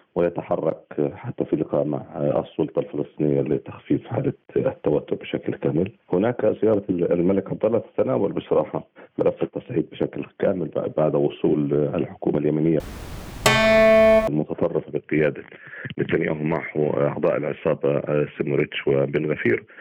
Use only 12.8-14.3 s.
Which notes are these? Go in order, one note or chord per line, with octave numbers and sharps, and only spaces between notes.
A3